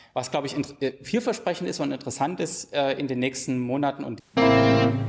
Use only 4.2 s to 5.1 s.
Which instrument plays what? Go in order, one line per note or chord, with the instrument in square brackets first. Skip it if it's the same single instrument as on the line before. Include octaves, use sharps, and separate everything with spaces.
[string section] A1 C#3 [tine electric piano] A#3 E4 [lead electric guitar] C4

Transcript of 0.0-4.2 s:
was glaube ich äh, vielversprechend ist und interessant ist, äh, in den nächsten Monaten und